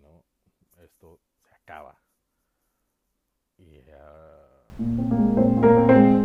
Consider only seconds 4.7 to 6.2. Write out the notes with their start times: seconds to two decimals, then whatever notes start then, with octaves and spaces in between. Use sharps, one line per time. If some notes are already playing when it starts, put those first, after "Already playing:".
4.79 A#2
4.98 C4
5.11 A#3 A#4
5.18 G#3
5.37 A#2 C4 C5
5.57 A#2
5.63 A#3 A#4
5.77 C4
5.89 C4 C5
5.95 G#3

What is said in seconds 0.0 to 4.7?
no, esto se acaba. Y